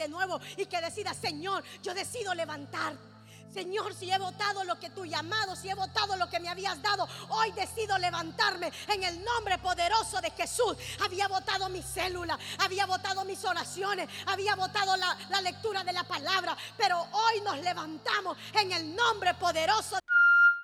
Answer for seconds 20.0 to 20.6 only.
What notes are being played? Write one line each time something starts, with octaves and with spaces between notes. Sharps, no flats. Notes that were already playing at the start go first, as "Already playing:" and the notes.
F6